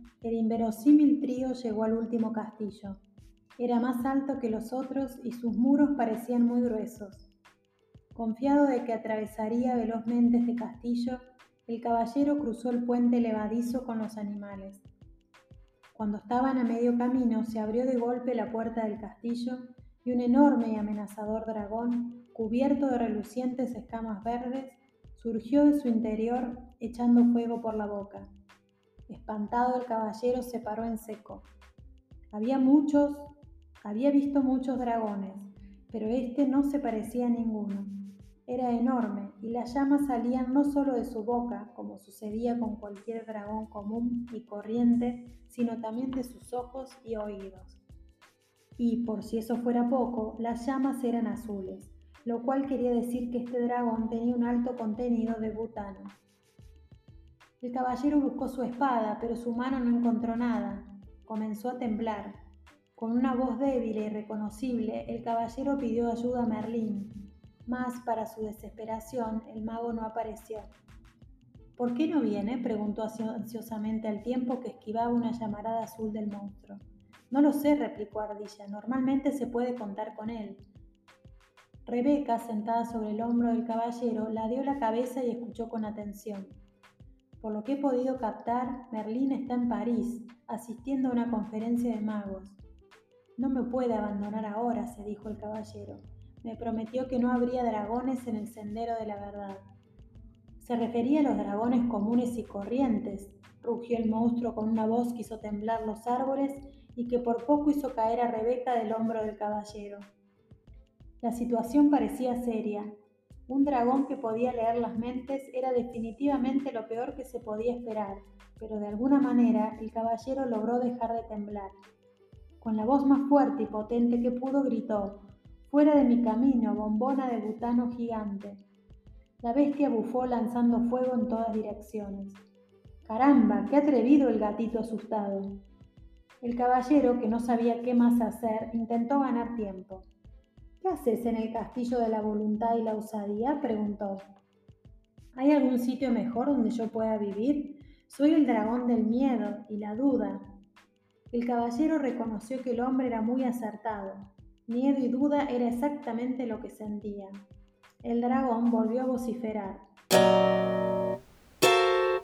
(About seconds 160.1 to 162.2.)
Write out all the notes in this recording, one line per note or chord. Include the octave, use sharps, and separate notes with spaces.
F#2 A#2 F#3 D5 D#5 A#5
F#4 A4 A#4 C5 D#5 F5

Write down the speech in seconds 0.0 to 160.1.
el inverosímil trío llegó al último castillo. Era más alto que los otros y sus muros parecían muy gruesos. Confiado de que atravesaría velozmente este castillo, el caballero cruzó el puente levadizo con los animales. Cuando estaban a medio camino, se abrió de golpe la puerta del castillo y un enorme y amenazador dragón, cubierto de relucientes escamas verdes, surgió de su interior echando fuego por la boca. Espantado el caballero se paró en seco. Había muchos, había visto muchos dragones, pero este no se parecía a ninguno. Era enorme y las llamas salían no solo de su boca, como sucedía con cualquier dragón común y corriente, sino también de sus ojos y oídos. Y por si eso fuera poco, las llamas eran azules, lo cual quería decir que este dragón tenía un alto contenido de butano. El caballero buscó su espada, pero su mano no encontró nada. Comenzó a temblar. Con una voz débil e irreconocible, el caballero pidió ayuda a Merlín, mas, para su desesperación, el mago no apareció. ¿Por qué no viene? preguntó ansiosamente al tiempo que esquivaba una llamarada azul del monstruo. No lo sé, replicó Ardilla. Normalmente se puede contar con él. Rebeca, sentada sobre el hombro del caballero, ladeó la cabeza y escuchó con atención. Por lo que he podido captar, Merlín está en París, asistiendo a una conferencia de magos. No me puede abandonar ahora, se dijo el caballero. Me prometió que no habría dragones en el sendero de la verdad. Se refería a los dragones comunes y corrientes, rugió el monstruo con una voz que hizo temblar los árboles y que por poco hizo caer a Rebeca del hombro del caballero. La situación parecía seria. Un dragón que podía leer las mentes era definitivamente lo peor que se podía esperar, pero de alguna manera el caballero logró dejar de temblar. Con la voz más fuerte y potente que pudo gritó, Fuera de mi camino, bombona de butano gigante. La bestia bufó lanzando fuego en todas direcciones. Caramba, qué atrevido el gatito asustado. El caballero, que no sabía qué más hacer, intentó ganar tiempo. ¿Qué haces en el castillo de la voluntad y la osadía? preguntó. ¿Hay algún sitio mejor donde yo pueda vivir? Soy el dragón del miedo y la duda. El caballero reconoció que el hombre era muy acertado. Miedo y duda era exactamente lo que sentía. El dragón volvió a vociferar.